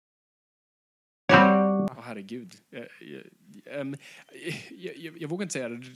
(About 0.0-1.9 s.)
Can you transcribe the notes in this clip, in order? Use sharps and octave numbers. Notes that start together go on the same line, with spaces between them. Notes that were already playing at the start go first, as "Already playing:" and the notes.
G3 C4 F#4 G4 C#5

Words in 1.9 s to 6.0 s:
Åh, herregud. Jag, jag, ehm, jag, jag, jag vågar inte säga det